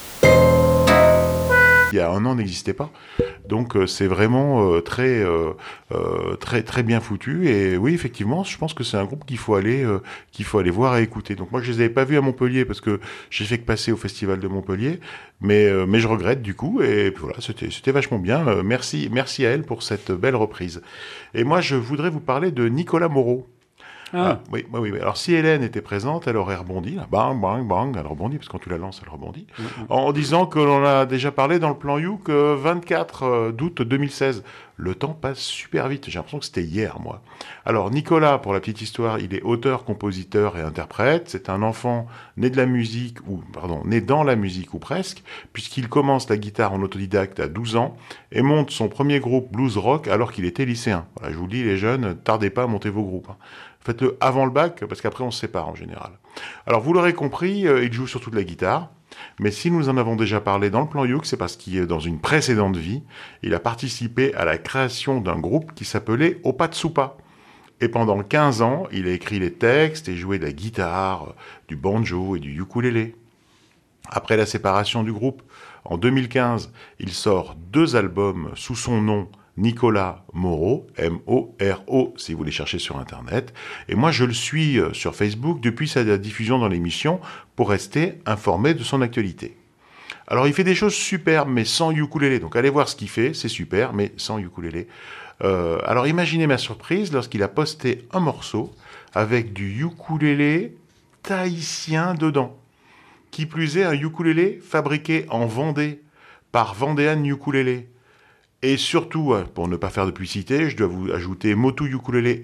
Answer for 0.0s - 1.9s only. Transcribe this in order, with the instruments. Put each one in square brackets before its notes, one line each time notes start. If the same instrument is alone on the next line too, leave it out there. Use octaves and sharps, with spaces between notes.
[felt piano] E1 D#5 C7 [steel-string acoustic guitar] C5
[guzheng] D#4 E4 F#4
[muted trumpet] B4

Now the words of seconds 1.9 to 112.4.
il y a un an n'existait pas. Donc euh, c'est vraiment euh, très, euh, euh, très, très bien foutu. Et oui, effectivement, je pense que c'est un groupe qu'il faut aller, euh, qu'il faut aller voir et écouter. Donc moi, je les avais pas vus à Montpellier parce que j'ai fait que passer au festival de Montpellier, mais euh, mais je regrette du coup. Et voilà, c'était c'était vachement bien. Euh, merci merci à elle pour cette belle reprise. Et moi, je voudrais vous parler de Nicolas Moreau. Ah, oui, oui, oui. Alors si Hélène était présente, elle aurait rebondi, là, bang, bang, bang, elle rebondit, parce que quand tu la lances, elle rebondit, en disant que l'on a déjà parlé dans le plan Youk euh, 24 euh, d'août 2016. Le temps passe super vite, j'ai l'impression que c'était hier, moi. Alors Nicolas, pour la petite histoire, il est auteur, compositeur et interprète. C'est un enfant né de la musique, ou pardon, né dans la musique ou presque, puisqu'il commence la guitare en autodidacte à 12 ans et monte son premier groupe blues rock alors qu'il était lycéen. Voilà, je vous le dis, les jeunes, tardez pas à monter vos groupes. hein. Faites-le avant le bac, parce qu'après on se sépare en général. Alors vous l'aurez compris, euh, il joue surtout de la guitare. Mais si nous en avons déjà parlé dans le plan Youk, c'est parce qu'il est dans une précédente vie, il a participé à la création d'un groupe qui s'appelait Opatsupa. Et pendant 15 ans, il a écrit les textes et joué de la guitare, euh, du banjo et du ukulélé. Après la séparation du groupe, en 2015, il sort deux albums sous son nom Nicolas Moreau, M-O-R-O, si vous les cherchez sur Internet. Et moi, je le suis euh, sur Facebook depuis sa diffusion dans l'émission pour rester informé de son actualité. Alors il fait des choses super, mais sans ukulélé. Donc allez voir ce qu'il fait, c'est super, mais sans ukulélé. Euh, alors imaginez ma surprise lorsqu'il a posté un morceau avec du ukulélé tahitien dedans. Qui plus est, un ukulélé fabriqué en Vendée par Vendéan Ukulélé. Et surtout, euh, pour ne pas faire de publicité, je dois vous ajouter Motu Ukulélé